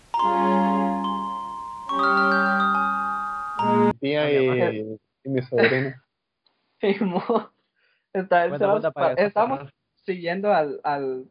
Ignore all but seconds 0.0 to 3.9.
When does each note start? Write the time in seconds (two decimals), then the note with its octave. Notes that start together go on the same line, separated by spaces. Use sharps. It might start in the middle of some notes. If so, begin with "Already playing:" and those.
0.14 A#5
0.19 G3 C#4 F4 G#4 C6
1.04 C6
1.89 G3 C#4 G4 C#6
1.99 D#6
2.03 F6
2.17 F6
2.32 G6
2.46 F6
2.60 D#6
2.75 G#5
3.59 A#2 G#3 A#5